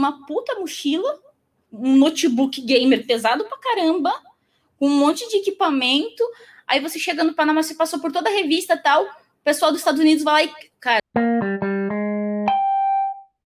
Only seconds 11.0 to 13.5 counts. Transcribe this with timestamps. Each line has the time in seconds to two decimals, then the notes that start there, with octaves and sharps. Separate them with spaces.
11.16 A#3
11.42 G3
11.62 G3
11.90 G#3
12.48 G5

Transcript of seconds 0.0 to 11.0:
uma puta mochila, um notebook gamer pesado pra caramba, com um monte de equipamento. Aí você chega no Panamá, você passou por toda a revista tal. O pessoal dos Estados Unidos vai lá e, cara,